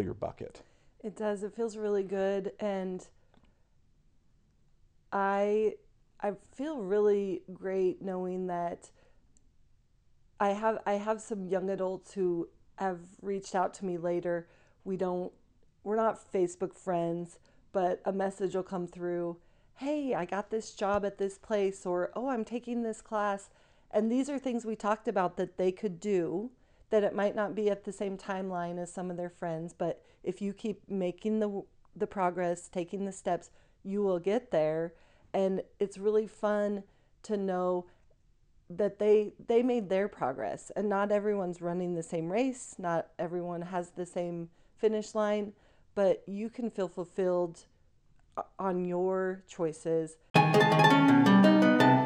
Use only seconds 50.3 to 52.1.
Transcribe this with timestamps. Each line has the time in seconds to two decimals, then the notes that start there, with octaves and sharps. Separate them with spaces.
50.35 D#3 G#5
50.54 G#3
50.60 A5
50.72 D#3
50.79 G#5
50.84 A5
50.90 C#4
51.08 B2
51.26 G3
51.44 D#4
51.62 B3
51.80 C3 A5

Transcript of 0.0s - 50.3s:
your bucket. It does. It feels really good, and I I feel really great knowing that I have I have some young adults who have reached out to me later. We don't we're not Facebook friends, but a message will come through, "Hey, I got this job at this place," or "Oh, I'm taking this class." And these are things we talked about that they could do that it might not be at the same timeline as some of their friends, but if you keep making the the progress, taking the steps, you will get there. And it's really fun to know that they they made their progress and not everyone's running the same race, not everyone has the same finish line, but you can feel fulfilled on your choices